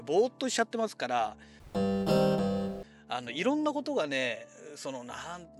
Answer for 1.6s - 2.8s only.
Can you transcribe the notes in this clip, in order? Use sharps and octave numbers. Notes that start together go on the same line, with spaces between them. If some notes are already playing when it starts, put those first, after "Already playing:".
G2
D#3 G3 C4
G2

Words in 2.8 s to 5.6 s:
あのいろんなことがねそのな